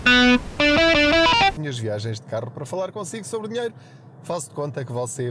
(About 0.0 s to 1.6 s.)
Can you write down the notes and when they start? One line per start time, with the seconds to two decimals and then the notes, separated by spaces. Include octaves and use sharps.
0.06 B3
0.60 D4
0.77 E4
0.95 D4
1.12 E4
1.26 B4
1.33 A#4
1.41 G4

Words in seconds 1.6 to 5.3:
minhas viagens de carro para falar consigo sobre dinheiro. Faço de conta que você